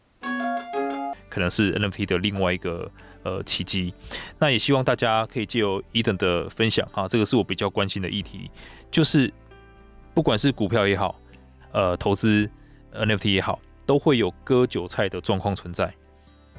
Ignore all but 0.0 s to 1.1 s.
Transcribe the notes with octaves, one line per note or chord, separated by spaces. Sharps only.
B3 C#5
F5
F5
C#4 G#4
F5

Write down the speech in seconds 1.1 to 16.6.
可能是 NFT 的另外一个呃奇迹。那也希望大家可以借由伊藤的分享啊，这个是我比较关心的议题，就是不管是股票也好，呃，投资 NFT 也好，都会有割韭菜的状况存在。